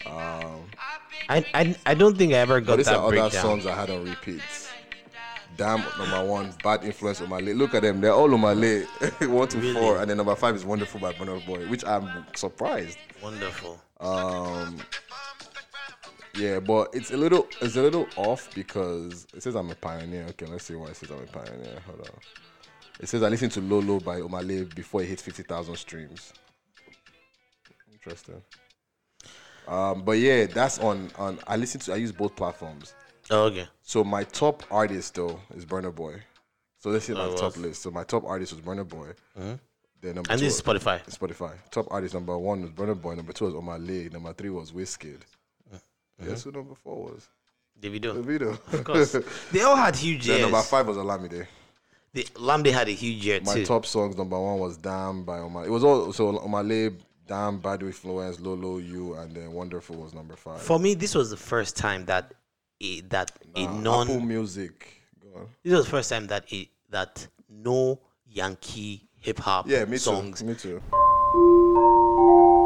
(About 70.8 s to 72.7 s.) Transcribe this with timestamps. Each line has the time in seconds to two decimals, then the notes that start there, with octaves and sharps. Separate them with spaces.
70.93 D5 C6
71.34 F4
71.75 D5 A#5
72.18 F4 G5
72.28 F5
72.38 G5